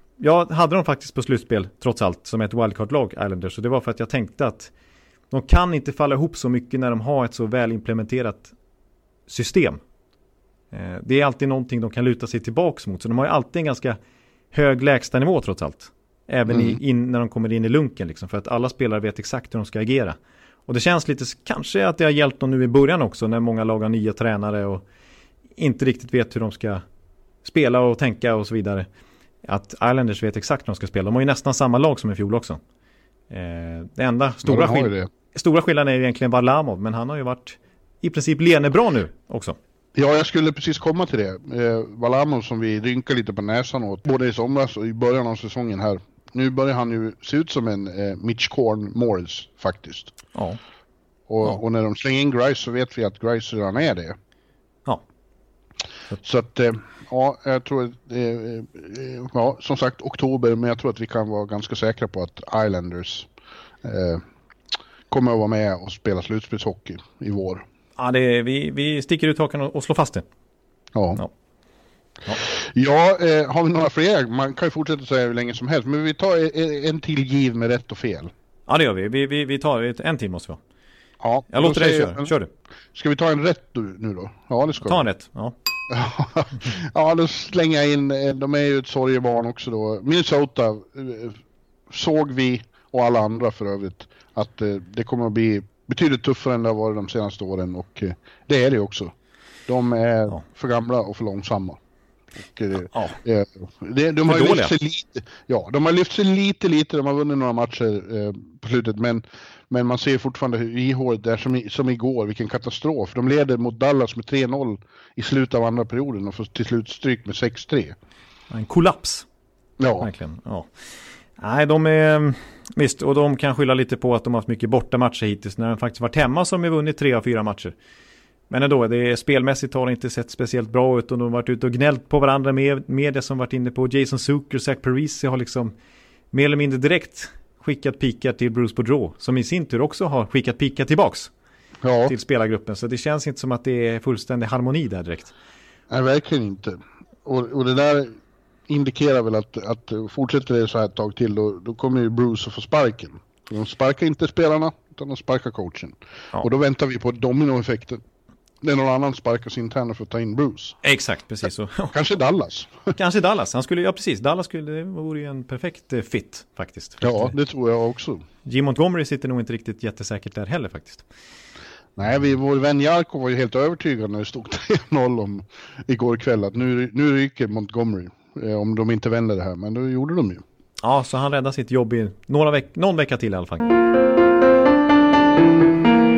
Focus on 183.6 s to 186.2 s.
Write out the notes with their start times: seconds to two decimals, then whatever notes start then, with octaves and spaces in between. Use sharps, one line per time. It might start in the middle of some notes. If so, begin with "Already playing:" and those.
Already playing: A#3
183.70 F4
183.94 C4
184.17 F4
184.42 C4
184.65 D4
184.89 D4
185.13 D4
185.37 E3
185.61 E3
185.85 A#3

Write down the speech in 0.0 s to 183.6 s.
jag hade dem faktiskt på slutspel, trots allt, som ett wildcard-lag, Islanders. Så det var för att jag tänkte att de kan inte falla ihop så mycket när de har ett så väl implementerat system. Eh, Det är alltid någonting de kan luta sig tillbaks mot. Så de har ju alltid en ganska hög lägstanivå trots allt. Även Mm. i, in, när de kommer in i lunken liksom. För att alla spelare vet exakt hur de ska agera. Och det känns lite, kanske att det har hjälpt dem nu i början också. När många lag har nya tränare och inte riktigt vet hur de ska spela och tänka och så vidare. Att Islanders vet exakt hur de ska spela. De har ju nästan samma lag som i fjol också. Eh, det enda Ja, stora, ju skill- det. stora skillnaden är ju egentligen Varlamov. Men han har ju varit i princip lenebra nu också. Ja, jag skulle precis komma till det. Eh, Valamov som vi rynkar lite på näsan åt, både i somras och i början av säsongen här. Nu börjar han ju se ut som en eh, Mitch Korn Morris faktiskt. Ja. Och, Ja. och när de slänger in Grice så vet vi att Grice redan är det. Ja. Så att, eh, ja, jag tror att, eh, eh, ja, som sagt oktober, men jag tror att vi kan vara ganska säkra på att Islanders eh, kommer att vara med och spela slutspelshockey i vår. Ja, det är, vi, vi sticker ut hakan och, och slår fast det. Ja. Ja. Ja. Ja, eh, har vi några fler? Man kan ju fortsätta säga hur länge som helst, men vi tar en, en till giv med rätt och fel. Ja, det gör vi. Vi, vi, vi tar ett- en till måste vi ha. Ja, Jag låter dig köra. Kör du. Ska vi ta en rätt nu, då? Ja, det ska Ta vi. en rätt. Ja. ja, då slänger jag in, eh, de är ju ett sorgebarn också då. Minnesota eh, såg vi, och alla andra för övrigt, att eh, det kommer att bli betydligt tuffare än det har varit de senaste åren och det är det också. De är Ja. för gamla och för långsamma. Och, Ja. eh, det, de, har För ju dåliga. lyft sig lite, ja, de har lyft sig lite, lite, de har vunnit några matcher eh, på slutet, men, men man ser fortfarande hur ihåligt det är som, i, som igår, vilken katastrof. De leder mot Dallas med 3-0 i slutet av andra perioden och får till slut stryk med 6-3. En kollaps. Ja, Verkligen. Ja. Nej, de är... Visst, och de kan skylla lite på att de har haft mycket bortamatcher hittills. När de faktiskt varit hemma som har vunnit tre av fyra matcher. Men ändå, det är, spelmässigt har det inte sett speciellt bra ut. Och de har varit ute och gnällt på varandra med media som varit inne på. Jason Zucker, Zach Parisi har liksom mer eller mindre direkt skickat pikar till Bruce Boudreau. Som i sin tur också har skickat pikar tillbaks ja till spelargruppen. Så det känns inte som att det är fullständig harmoni där direkt. nej, verkligen inte. Och, och det där indikerar väl att, att fortsätter det så här ett tag till då, då kommer ju Bruce att få sparken. De sparkar inte spelarna, utan de sparkar coachen. Ja. Och då väntar vi på dominoeffekten. När någon annan sparkar sin tränare för att ta in Bruce. Exakt, precis så. Kanske Dallas. Kanske Dallas. Han skulle, ja precis, Dallas skulle, det vore ju en perfekt eh, fit faktiskt. Ja, det tror jag också. Jim Montgomery sitter nog inte riktigt jättesäkert där heller faktiskt. Nej, vi, vår vän Jarko var ju helt övertygad när det stod 3-0 om igår kväll att nu, nu ryker Montgomery. Eh, om de inte vänder det här, men då gjorde de ju. Ja, så han räddade sitt jobb i några veck någon vecka till i alla fall